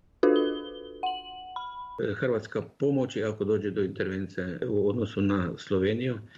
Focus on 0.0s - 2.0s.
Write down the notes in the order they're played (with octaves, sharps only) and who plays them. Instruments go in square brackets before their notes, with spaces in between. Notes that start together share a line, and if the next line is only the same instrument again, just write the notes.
[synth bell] D4 F4 F#4 A4 B4
G7
F#5 F#7
B5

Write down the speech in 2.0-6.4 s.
Hrvatska pomoći ako dođe do intervencije u odnosu na Sloveniju,